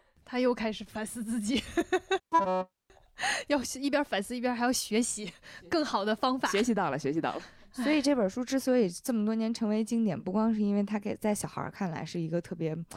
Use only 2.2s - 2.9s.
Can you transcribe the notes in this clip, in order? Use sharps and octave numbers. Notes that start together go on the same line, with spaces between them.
E4
G3
F#3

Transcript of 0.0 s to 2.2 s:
他又开始反思自己，